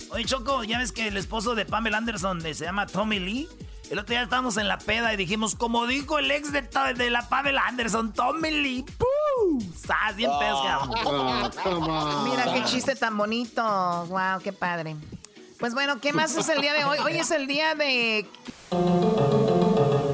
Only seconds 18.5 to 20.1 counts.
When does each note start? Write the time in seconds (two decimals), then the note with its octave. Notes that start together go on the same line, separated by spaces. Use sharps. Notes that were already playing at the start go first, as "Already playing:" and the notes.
18.72 F3
18.87 F3
19.02 A3
19.18 C#3
19.32 A3
19.48 F3
19.62 A3
19.77 C#3
19.92 C#3